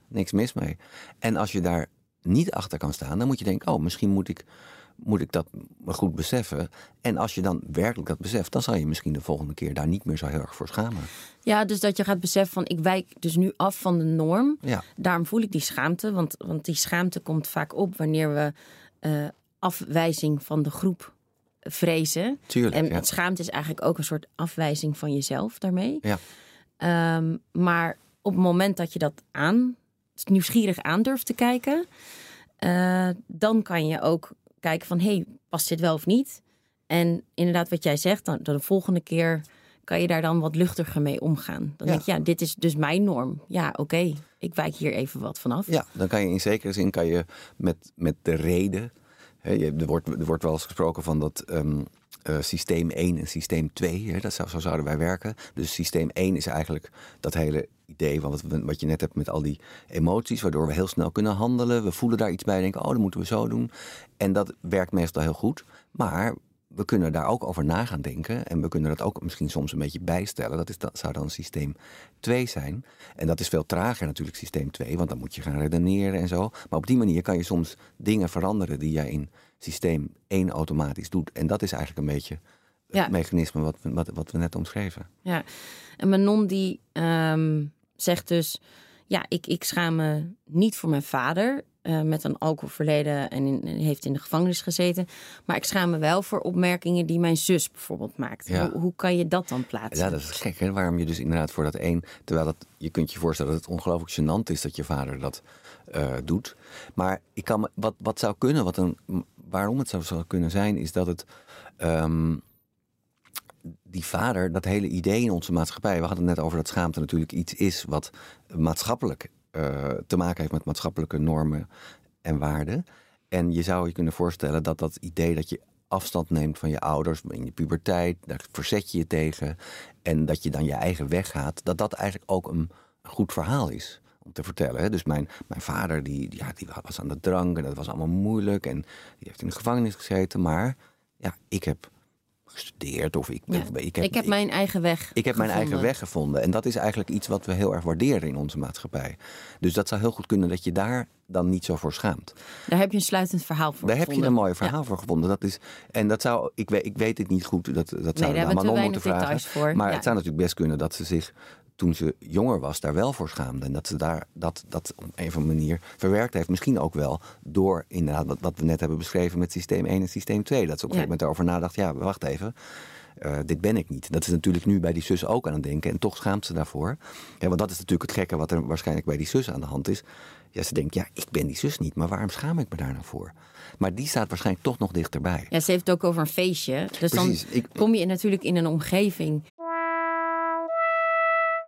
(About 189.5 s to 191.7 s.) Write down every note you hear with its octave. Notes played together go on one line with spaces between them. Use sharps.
E4
E5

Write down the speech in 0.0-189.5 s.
niks mis mee. En als je daar niet achter kan staan, dan moet je denken, oh, misschien moet ik, moet ik dat goed beseffen. En als je dan werkelijk dat beseft, dan zal je misschien de volgende keer daar niet meer zo heel erg voor schamen. Ja, dus dat je gaat beseffen van ik wijk dus nu af van de norm. Ja. Daarom voel ik die schaamte, want, want die schaamte komt vaak op wanneer we eh, afwijzing van de groep vrezen. Tuurlijk, en ja. schaamte is eigenlijk ook een soort afwijzing van jezelf daarmee. Ja. Ehm, maar op het moment dat je dat aan, nieuwsgierig aan durft te kijken, eh, dan kan je ook kijken van, hey, past dit wel of niet? En inderdaad, wat jij zegt, dan, dan de volgende keer kan je daar dan wat luchtiger mee omgaan. Dan Ja. denk je, ja, dit is dus mijn norm. Ja, oké, ik wijk hier even wat vanaf. Ja, dan kan je in zekere zin kan je met, met de reden. Hè, je, er, wordt, er wordt wel eens gesproken van dat ehm, eh, systeem 1 en systeem 2. Hè, dat zou, zo zouden wij werken. Dus systeem 1 is eigenlijk dat hele idee van wat, wat je net hebt met al die emoties, waardoor we heel snel kunnen handelen. We voelen daar iets bij en denken, oh, dat moeten we zo doen. En dat werkt meestal heel goed. Maar we kunnen daar ook over na gaan denken. En we kunnen dat ook misschien soms een beetje bijstellen. Dat, is, dat zou dan systeem 2 zijn. En dat is veel trager natuurlijk, systeem 2. Want dan moet je gaan redeneren en zo. Maar op die manier kan je soms dingen veranderen die jij in systeem 1 automatisch doet. En dat is eigenlijk een beetje het Ja. mechanisme wat, we- wat, wat we net omschreven. Ja, en Manon die ehm, zegt dus... Ja, ik, ik schaam me niet voor mijn vader eh, met een alcoholverleden en in, heeft in de gevangenis gezeten. Maar ik schaam me wel voor opmerkingen die mijn zus bijvoorbeeld maakt. Ja. Hoe, hoe kan je dat dan plaatsen? Ja, dat is gek hè, waarom je dus inderdaad voor dat één... Terwijl dat, je kunt je voorstellen dat het ongelooflijk gênant is dat je vader dat eh, doet. Maar ik kan me, wat, wat zou kunnen, wat een, waarom het zou, zou kunnen zijn, is dat het... ehm, die vader, dat hele idee in onze maatschappij... We hadden het net over dat schaamte natuurlijk iets is wat maatschappelijk eh, te maken heeft met maatschappelijke normen en waarden. En je zou je kunnen voorstellen dat dat idee dat je afstand neemt van je ouders in je puberteit, daar verzet je je tegen en dat je dan je eigen weg gaat, dat dat eigenlijk ook een, goed verhaal is om te vertellen. Dus mijn, mijn vader die, ja, die was aan de drank en dat was allemaal moeilijk en die heeft in de gevangenis gezeten, maar ja, ik heb gestudeerd of ik, Ja. ik heb, ik heb mijn eigen weg ik heb mijn eigen gevonden. weg gevonden. En dat is eigenlijk iets wat we heel erg waarderen in onze maatschappij. Dus dat zou heel goed kunnen dat je daar dan niet zo voor schaamt. Daar heb je een sluitend verhaal voor Daar heb je gevonden. een mooi verhaal voor gevonden. Dat is, en dat zou, ik weet, ik weet het niet goed, dat, dat zou daar we Manon moeten vragen. voor. Maar Ja. het zou natuurlijk best kunnen dat ze zich, toen ze jonger was, daar wel voor schaamde. En dat ze daar dat, dat op een of andere manier verwerkt heeft. Misschien ook wel door inderdaad wat, wat we net hebben beschreven met systeem 1 en systeem 2. Dat ze op een Ja. gegeven moment erover nadacht, ja, wacht even. Eh, dit ben ik niet. Dat is natuurlijk nu bij die zus ook aan het denken. En toch schaamt ze daarvoor. Ja, want dat is natuurlijk het gekke wat er waarschijnlijk bij die zus aan de hand is. Ja, ze denkt, ja, ik ben die zus niet. Maar waarom schaam ik me daar nou voor? Maar die staat waarschijnlijk toch nog dichterbij. Ja, ze heeft het ook over een feestje. Dus Precies. dan Ik- kom je natuurlijk in een omgeving.